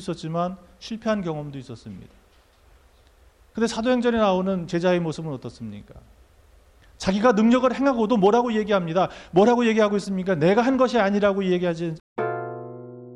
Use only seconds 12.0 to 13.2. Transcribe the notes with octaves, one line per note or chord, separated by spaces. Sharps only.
B2 F4 A4